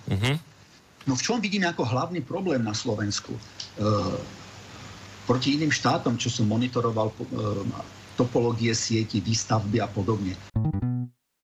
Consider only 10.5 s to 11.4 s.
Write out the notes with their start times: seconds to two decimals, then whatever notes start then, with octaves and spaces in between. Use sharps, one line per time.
10.56 A2
10.65 D#3
10.73 G2
10.82 B2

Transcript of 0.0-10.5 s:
Uh-huh. No v čom vidíme ako hlavný problém na Slovensku? E, proti iným štátom, čo som monitoroval e, topológie sieti, výstavby a podobne,